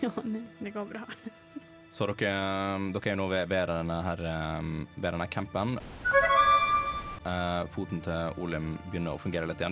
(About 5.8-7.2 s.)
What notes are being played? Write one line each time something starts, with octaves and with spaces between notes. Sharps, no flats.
F#6
C#5
E5
C#6
D6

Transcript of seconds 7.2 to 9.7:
Uh, foten til Olim begynner å fungere litt igjen.